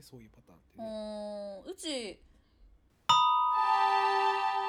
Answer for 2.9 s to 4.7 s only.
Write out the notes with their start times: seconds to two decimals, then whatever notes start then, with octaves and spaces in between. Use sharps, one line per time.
3.09 A#5 B5 D#6
3.57 G4 A5